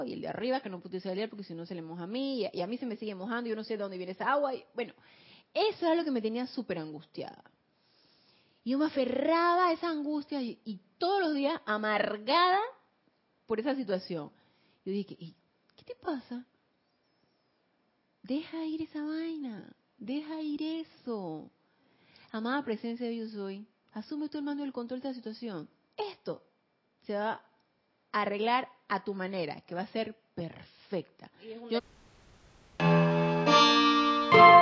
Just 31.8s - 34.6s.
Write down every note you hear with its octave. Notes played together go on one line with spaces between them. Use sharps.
E2
A#3 D4
F3 A4 C6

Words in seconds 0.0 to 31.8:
y el de arriba que no puedo utilizar el de porque si no se le moja a mí y a, mí se me sigue mojando, yo no sé de dónde viene esa agua. Y, bueno, eso era lo que me tenía súper angustiada. Yo me aferraba a esa angustia y, todos los días amargada por esa situación. Yo dije, ¿qué te pasa? Deja ir esa vaina, deja ir eso. Amada presencia de Dios hoy, asume tú el mando del control de la situación. Esto se va a arreglar a tu manera, que va a ser perfecta. Yo